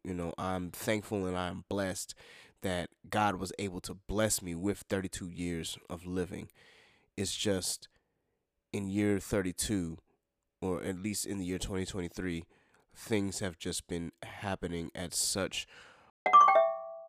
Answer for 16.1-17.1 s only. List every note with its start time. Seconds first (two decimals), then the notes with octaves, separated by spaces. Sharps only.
16.26 F#5
16.33 D6
16.41 C#6
16.48 G5
16.55 E5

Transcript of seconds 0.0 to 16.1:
You know, I'm thankful and I'm blessed that God was able to bless me with 32 years of living. It's just in year 32, or at least in the year 2023, things have just been happening at such